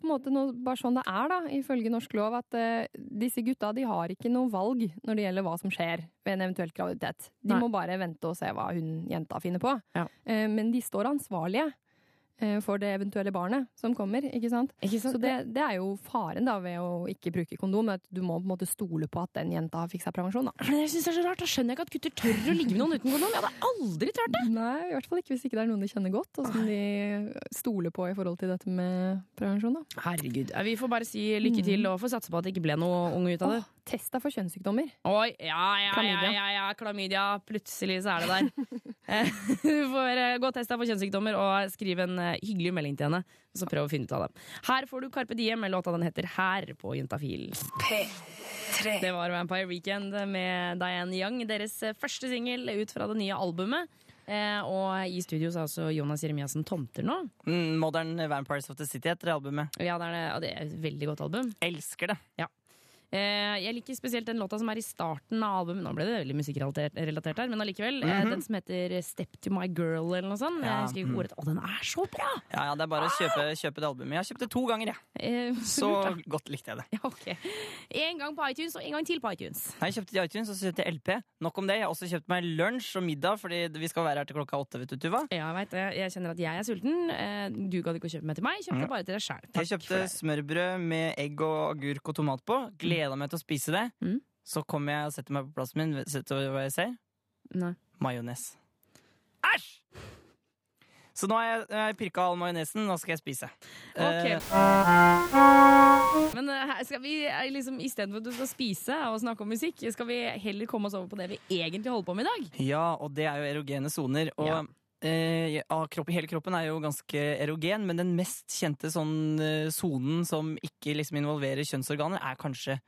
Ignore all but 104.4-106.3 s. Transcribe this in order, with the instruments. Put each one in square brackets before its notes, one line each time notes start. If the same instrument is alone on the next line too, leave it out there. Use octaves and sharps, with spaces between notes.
[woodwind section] E3 C#4 E5 [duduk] G3
[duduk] F3 [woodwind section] F4
[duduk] C#4 [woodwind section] C5 A#5 C#6
[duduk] D#4